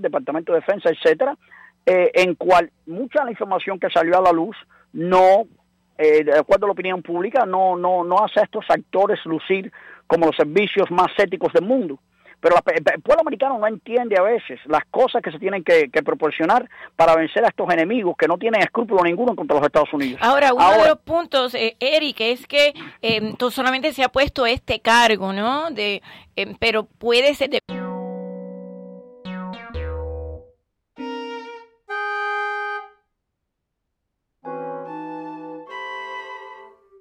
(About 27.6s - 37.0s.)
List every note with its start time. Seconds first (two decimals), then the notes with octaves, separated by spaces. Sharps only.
27.69 F#3 B3 C4 D4
29.25 F#3
29.53 A#3
29.74 D#2 B4
30.98 C4 D4 A#4
31.89 G#4 G5
34.45 E3 C4 C#4 F#4 B4 G#5
34.86 E3 D#4 A5
35.67 A3 G4 C5 B5 C#6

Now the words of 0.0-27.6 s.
el Departamento de Defensa, etcétera, eh, en cual mucha de la información que salió a la luz no, eh, de acuerdo a la opinión pública, no no no hace a estos actores lucir como los servicios más éticos del mundo. Pero la- el pueblo americano no entiende a veces las cosas que se tienen que, que proporcionar para vencer a estos enemigos que no tienen escrúpulo ninguno contra los Estados Unidos. Ahora, uno Ahora- de los puntos, eh, Eric, es que eh, tú solamente se ha puesto este cargo, ¿no? De, eh, pero puede ser de